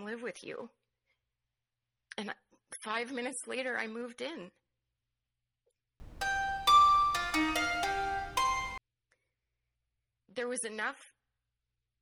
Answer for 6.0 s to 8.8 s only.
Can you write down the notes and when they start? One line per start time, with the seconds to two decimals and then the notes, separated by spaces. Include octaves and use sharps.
6.21 G5
6.67 D6
7.15 F4
7.34 D#4
7.56 F5
7.83 G4
8.37 C6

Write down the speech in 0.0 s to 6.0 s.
live with you. And five minutes later, I moved in.